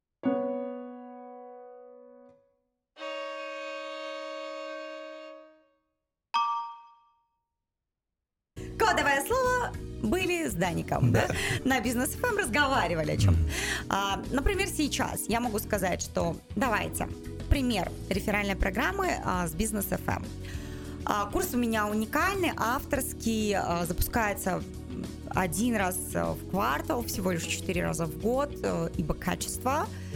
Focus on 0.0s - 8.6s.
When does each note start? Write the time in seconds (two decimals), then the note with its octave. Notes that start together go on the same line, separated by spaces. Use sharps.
0.23 B3 C#5
2.98 D#4 C#5
6.34 A#5 D6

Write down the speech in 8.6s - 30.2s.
Кодовое слово были с Даником, да. да? На бизнес ФМ разговаривали о чем. Mm. А, например, сейчас я могу сказать, что давайте пример реферальной программы а, с бизнес ФМ. А, курс у меня уникальный, авторский, а, запускается один раз э, в квартал, всего лишь четыре раза в год, э, ибо качество.